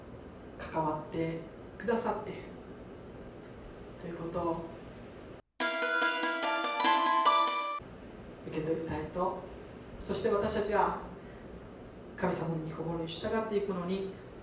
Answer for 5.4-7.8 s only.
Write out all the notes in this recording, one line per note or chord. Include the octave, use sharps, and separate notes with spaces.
E4 F5
B4
E4 F5
E4
D5 F5 A5
D5
B5
E4 A5 C6
E4
D5 B5 D6
D5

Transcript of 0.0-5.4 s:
関わってくださっているということを